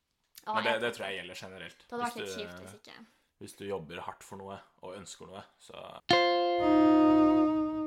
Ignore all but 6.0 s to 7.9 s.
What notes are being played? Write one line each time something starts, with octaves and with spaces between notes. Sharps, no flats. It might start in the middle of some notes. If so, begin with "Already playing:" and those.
F4 C5
D#4